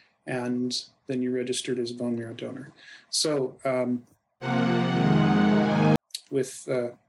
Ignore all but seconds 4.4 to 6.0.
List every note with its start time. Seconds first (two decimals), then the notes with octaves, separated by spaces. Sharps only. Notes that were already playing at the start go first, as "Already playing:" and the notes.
Already playing: C3 F3 A#3 F#5
4.87 F2 C3 D#3 G#3
5.19 F#5
5.51 G#2 D#3 A#3 D#4 G#5